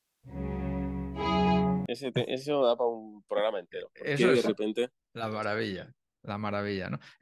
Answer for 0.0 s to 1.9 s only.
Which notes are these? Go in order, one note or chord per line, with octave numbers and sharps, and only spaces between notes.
C#2 C#3 F#3
E2 C#3 F#3 E4 G#4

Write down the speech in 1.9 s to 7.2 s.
Ese- ese te- eso da para un programa entero. Eso de es- repente. La maravilla, la maravilla, ¿no?